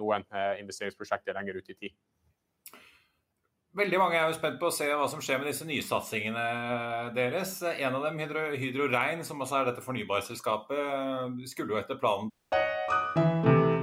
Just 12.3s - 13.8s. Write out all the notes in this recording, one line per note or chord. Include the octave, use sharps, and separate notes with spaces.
C#5 D#5 F#5
D6 D#6 F#6
E3 E5
C3 E3 A3